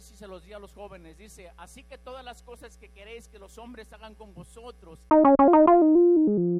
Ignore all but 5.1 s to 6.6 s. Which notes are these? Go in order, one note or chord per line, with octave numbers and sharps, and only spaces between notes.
D#4
C#4
C#4
F4
D#4
F4
D#4
F4
D#4
G#3
F3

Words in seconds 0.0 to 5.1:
si se los di a los jóvenes, dice, así que todas las cosas que queréis que los hombres hagan con vosotros,